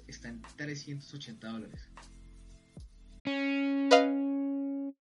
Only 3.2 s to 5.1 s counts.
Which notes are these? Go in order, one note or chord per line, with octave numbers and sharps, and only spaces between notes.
C#4
B4 D#5 F5